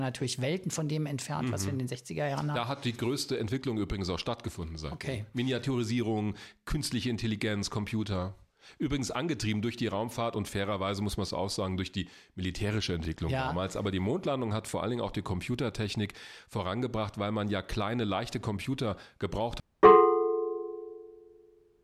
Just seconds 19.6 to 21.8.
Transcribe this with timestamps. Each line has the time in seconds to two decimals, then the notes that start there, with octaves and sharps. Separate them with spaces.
19.83 F4 G#4 A4 F#5 C6